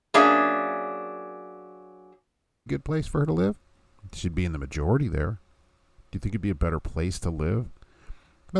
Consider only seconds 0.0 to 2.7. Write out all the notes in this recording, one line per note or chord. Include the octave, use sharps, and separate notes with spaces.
F#3 A#3 C#4 D4 G#4 E5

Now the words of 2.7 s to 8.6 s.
good place for her to live? She'd be in the majority there. Do you think it'd be a better place to live? By